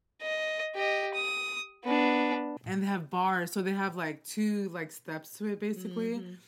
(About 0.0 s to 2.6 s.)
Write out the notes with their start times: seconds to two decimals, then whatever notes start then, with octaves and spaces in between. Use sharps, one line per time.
0.22 D#5
0.76 G4 D#5
1.14 D#6
1.84 B3 D4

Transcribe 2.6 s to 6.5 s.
and they have bars so they have like two like steps to it basically Mm-hmm.